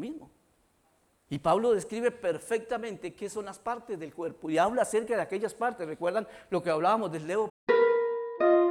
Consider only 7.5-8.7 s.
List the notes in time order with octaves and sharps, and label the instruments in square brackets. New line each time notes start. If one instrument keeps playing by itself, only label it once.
[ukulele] A#4 B4
[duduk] F4 [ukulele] D#5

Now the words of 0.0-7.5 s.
mismo. Y Pablo describe perfectamente qué son las partes del cuerpo y habla acerca de aquellas partes. ¿Recuerdan lo que hablábamos del dedo